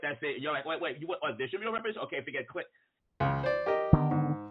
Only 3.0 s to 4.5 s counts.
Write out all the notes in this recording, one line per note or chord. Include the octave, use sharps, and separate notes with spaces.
C#2 C#3
C5 D5
G4 A#4 D#5
D3 D#3 B3
G#2